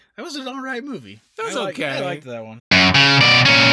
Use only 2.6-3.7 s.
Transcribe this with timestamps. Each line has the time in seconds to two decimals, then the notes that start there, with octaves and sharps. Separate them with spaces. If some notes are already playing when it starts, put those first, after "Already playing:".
2.72 F#2
2.95 C#3
3.21 B2 D5
3.46 A#2 C#4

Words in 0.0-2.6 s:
That was an all right movie. That was I liked- okay. I liked that one.